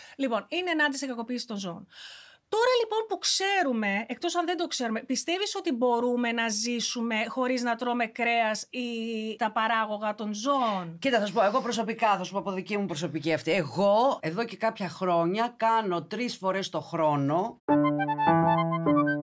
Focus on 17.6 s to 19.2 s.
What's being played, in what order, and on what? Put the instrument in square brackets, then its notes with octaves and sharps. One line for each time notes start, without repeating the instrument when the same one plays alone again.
[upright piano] D3 [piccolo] A5
[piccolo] C6
G5
A5
A5
[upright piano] E3
[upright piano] E3 [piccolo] A5
[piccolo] C6
C6
[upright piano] D3 [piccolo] C6
[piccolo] D6
G6